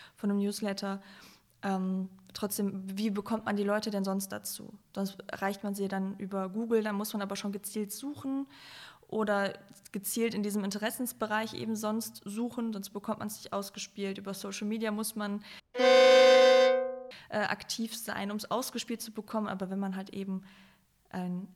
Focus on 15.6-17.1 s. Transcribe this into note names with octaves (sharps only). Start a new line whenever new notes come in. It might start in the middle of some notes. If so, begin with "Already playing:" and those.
B3 C5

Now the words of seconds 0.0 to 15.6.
von einem Newsletter, ähm, trotzdem, wie bekommt man die Leute denn sonst dazu? Sonst erreicht man sie dann über Google, dann muss man aber schon gezielt suchen oder gezielt in diesem Interessensbereich eben sonst suchen, sonst bekommt man es nicht ausgespielt. Über Social Media muss man